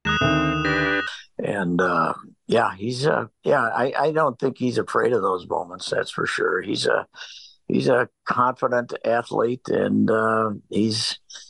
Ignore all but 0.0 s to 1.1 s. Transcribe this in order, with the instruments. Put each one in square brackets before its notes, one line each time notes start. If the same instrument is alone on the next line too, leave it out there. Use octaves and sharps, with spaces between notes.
[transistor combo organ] D#2 G#3 A#5 [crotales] D#6 F#6 E7
[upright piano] D2 D#3 [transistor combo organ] C4
[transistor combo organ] D4 G4 B4 [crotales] A#6